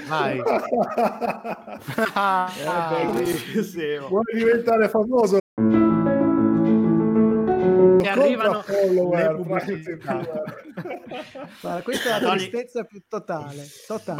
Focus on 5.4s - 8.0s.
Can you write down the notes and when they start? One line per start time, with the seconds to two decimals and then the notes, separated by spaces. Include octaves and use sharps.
5.58 A2
5.74 E4
5.90 E3
6.06 C#4
6.21 E4
6.37 A2
6.53 E3
6.68 A3
6.84 E3
7.00 A3
7.15 A3
7.31 A3
7.47 F#4
7.62 F#3
7.79 F#3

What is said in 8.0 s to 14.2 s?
Ti arrivano follower, Guarda, questa è la tristezza più totale, totale.